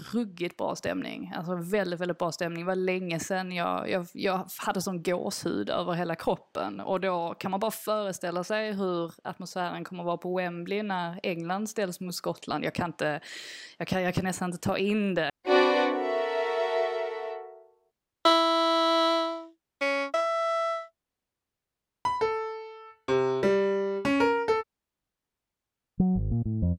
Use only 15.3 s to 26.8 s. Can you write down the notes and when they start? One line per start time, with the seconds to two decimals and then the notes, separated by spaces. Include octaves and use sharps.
15.46 C4 D4 F#4 B4 D5
15.92 F#4 A4 A#4 E5
18.25 E4
19.81 C#4
20.14 E5
22.05 B5
22.21 A4
23.08 C3
23.43 G3
24.05 C#4
24.20 A#4
24.48 A4
25.99 F#3
26.15 G#1
26.31 A#2
26.45 A2
26.62 F2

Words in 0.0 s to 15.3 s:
ruggigt bra stämning. Alltså väldigt, väldigt bra stämning. Det var länge sedan jag, jag, jag hade sån gåshud över hela kroppen. Och då kan man bara föreställa sig hur atmosfären kommer att vara på Wembley när England ställs mot Skottland. Jag kan, inte, jag kan, jag kan nästan inte ta in det.